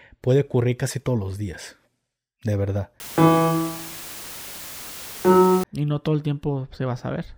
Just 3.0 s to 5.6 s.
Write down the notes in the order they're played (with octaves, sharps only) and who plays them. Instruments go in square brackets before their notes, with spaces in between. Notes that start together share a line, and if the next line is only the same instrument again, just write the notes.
[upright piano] E3
F#3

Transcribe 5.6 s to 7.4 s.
Y no todo el tiempo se va a saber.